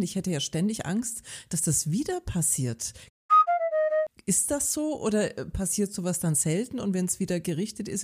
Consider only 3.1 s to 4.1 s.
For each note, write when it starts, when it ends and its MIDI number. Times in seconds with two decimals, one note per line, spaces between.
3.30 3.41 87
3.47 3.57 77
3.59 3.69 76
3.70 3.88 75
3.90 4.01 75